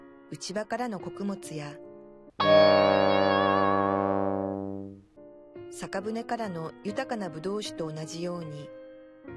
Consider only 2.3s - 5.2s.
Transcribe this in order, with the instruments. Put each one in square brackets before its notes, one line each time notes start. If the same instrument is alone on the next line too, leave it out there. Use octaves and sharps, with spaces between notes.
[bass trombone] G2 [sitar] D#3 [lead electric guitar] C#5